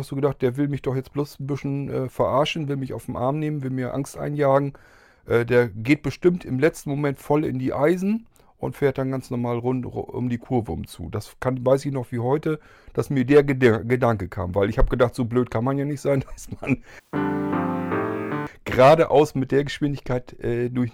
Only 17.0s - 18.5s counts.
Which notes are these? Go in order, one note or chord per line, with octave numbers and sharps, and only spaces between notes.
F2 D3 G3 D4
G2 F3 C4 G4
A2 A3 D#4 G4
D3